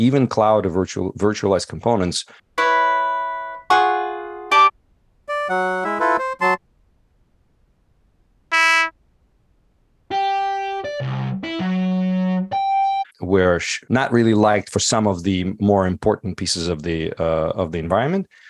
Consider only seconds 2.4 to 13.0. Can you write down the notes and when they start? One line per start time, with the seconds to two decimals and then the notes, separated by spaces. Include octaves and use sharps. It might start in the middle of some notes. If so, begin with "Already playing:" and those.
2.58 E4 B4 C#5
3.70 F4 G#4 F#5 C#6
4.51 G4 D5 A5 D6
5.29 D5
5.49 F#3 F#5
5.84 G#3 E4 E5
6.00 E4 F4 A4 B4
6.19 C5
6.41 F#3 A5 C6
8.53 E4
10.11 G4
10.84 D5
11.00 C2
11.43 E4
11.60 F#3
12.53 G5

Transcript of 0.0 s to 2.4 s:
Even cloud virtual virtualized components